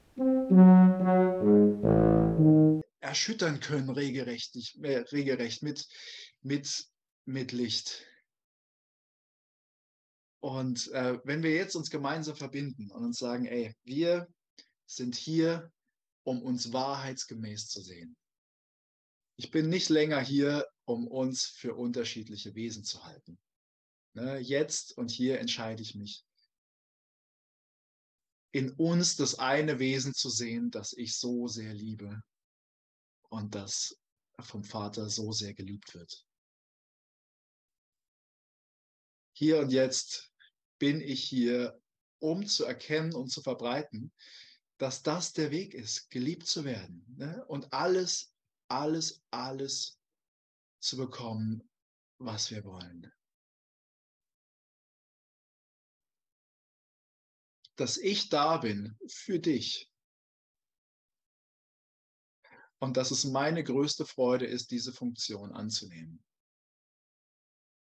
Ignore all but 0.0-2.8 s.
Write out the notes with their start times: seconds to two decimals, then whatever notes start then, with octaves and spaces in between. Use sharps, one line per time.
0.18 C4
0.51 F#3
1.00 F#3
1.41 G#2
1.83 A1
2.38 D#3